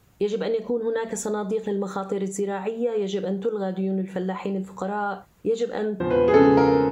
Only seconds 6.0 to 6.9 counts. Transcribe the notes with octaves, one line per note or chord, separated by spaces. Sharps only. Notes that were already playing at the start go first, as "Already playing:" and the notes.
Already playing: E2 F3 C5
B4
G#4
C#3 A4
A#4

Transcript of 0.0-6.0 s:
يجب أن يكون هناك صناديق للمخاطر الزراعية يجب أن تلغى ديون الفلاحين الفقراء يجب أن